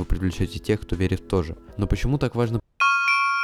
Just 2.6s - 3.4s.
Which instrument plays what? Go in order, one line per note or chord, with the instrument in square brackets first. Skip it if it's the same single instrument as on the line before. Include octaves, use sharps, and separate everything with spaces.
[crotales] C#6 F6 D#7
D7